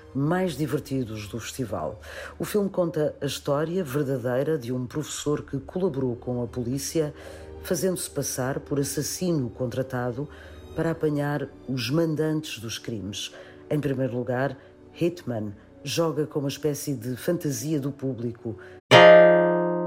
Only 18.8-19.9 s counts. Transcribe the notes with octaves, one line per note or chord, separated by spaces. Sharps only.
F3 D#4 G#4 D5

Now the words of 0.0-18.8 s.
mais divertidos do festival. O filme conta a história verdadeira de um professor que colaborou com a polícia, fazendo-se passar por assassino contratado para apanhar os mandantes dos crimes. Em primeiro lugar, Hitman joga com uma espécie de fantasia do público